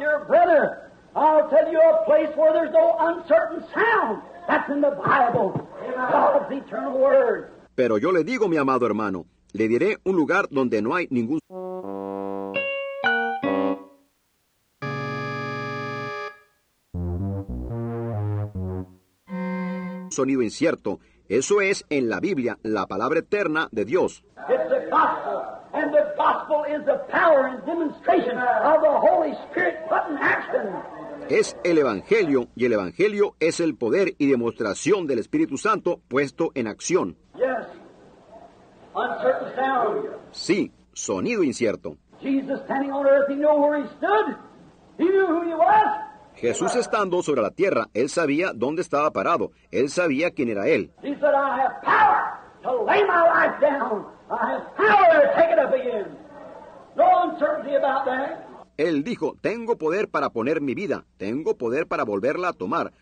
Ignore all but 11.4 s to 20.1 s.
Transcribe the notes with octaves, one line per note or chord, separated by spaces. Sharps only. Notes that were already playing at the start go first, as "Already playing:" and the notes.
F#3
G2
C#5
A#3 G5 F#6
G2 C#4
C#2 A#2 C#3 G#4 D5
F2
G2
B1
A#2
G#2
F#2
F#3 C5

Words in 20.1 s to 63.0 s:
sonido incierto. Eso es en la Biblia, la palabra eterna de Dios. It's the gospel, and the gospel is the power and demonstration of the Holy Spirit put in action. Es el Evangelio y el Evangelio es el poder y demostración del Espíritu Santo puesto en acción. Sí, sonido incierto. Jesus standing on earth, he knew where he stood. He knew who he was. Jesús estando sobre la tierra, él sabía dónde estaba parado, él sabía quién era él. Él dijo, tengo poder para poner mi vida, tengo poder para volverla a tomar.